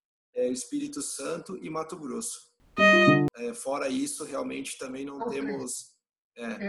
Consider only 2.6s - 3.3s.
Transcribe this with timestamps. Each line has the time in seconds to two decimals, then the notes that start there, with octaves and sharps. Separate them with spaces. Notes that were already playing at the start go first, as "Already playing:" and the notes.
2.78 G3 D#5
2.93 F4
3.07 D3